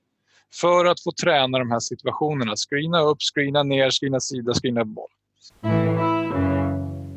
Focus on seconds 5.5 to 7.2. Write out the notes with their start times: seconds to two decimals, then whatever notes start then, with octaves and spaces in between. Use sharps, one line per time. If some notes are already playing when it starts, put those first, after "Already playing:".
5.65 A2 E3 E4
5.98 E4
6.31 F#2 C#3 E3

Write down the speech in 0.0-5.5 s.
För att få träna de här situationerna. Screena upp, screena ner, screena sida, screena boll.